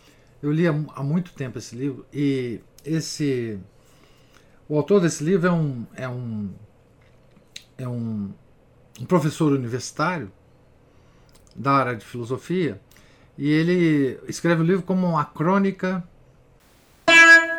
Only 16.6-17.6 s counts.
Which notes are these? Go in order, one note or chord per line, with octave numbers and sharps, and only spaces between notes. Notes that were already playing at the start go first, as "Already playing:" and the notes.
E4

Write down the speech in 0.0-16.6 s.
Eu li há, há muito tempo esse livro e esse o autor desse livro é um é um é um, um professor universitário da área de filosofia e ele escreve o livro como uma crônica